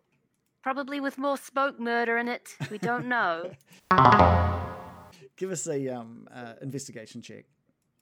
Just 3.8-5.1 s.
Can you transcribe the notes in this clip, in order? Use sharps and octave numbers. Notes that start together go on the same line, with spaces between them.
F#3
C3
B2
G#3
F2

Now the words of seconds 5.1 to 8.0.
give us a um uh, investigation check.